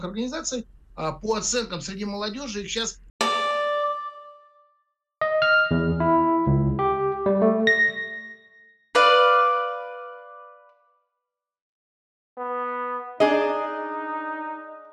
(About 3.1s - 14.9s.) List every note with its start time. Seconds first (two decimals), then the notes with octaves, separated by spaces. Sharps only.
3.21 D5
5.21 D#5
5.42 F6
5.71 E2
6.00 E4
6.47 C#2
6.79 G4
7.26 G3
7.42 A3
7.67 A#6
8.95 B4 D5 F5
12.37 B3
13.20 D4 D#4 G#4 D#5